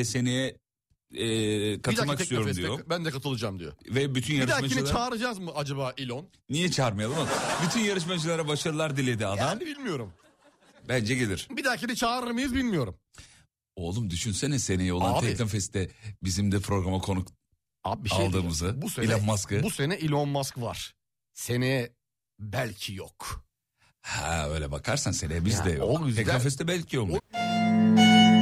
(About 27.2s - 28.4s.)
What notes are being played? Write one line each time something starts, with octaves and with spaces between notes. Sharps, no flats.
A2 F3 A3 F5
F#5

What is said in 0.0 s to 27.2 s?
seneye e, katılmak istiyorum Teknofest'e diyor. Ben de katılacağım diyor. Ve bütün Bir dahakini yarışmacılara... çağıracağız mı acaba Elon? Niye çağırmayalım oğlum? Bütün yarışmacılara başarılar diledi adam. Yani bilmiyorum. Bence gelir. Bir dahakini çağırır mıyız bilmiyorum. Oğlum düşünsene seneye olan Abi. Teknofest'te bizim de programa konuk Abi bir şey Aldığımızı, diyeceğim. bu sene, Elon Musk'ı. Bu sene Elon Musk var. Seneye belki yok. Ha öyle bakarsan seneye biz Ya, de yok. o yüzden- Teknofest'te belki olmuyor.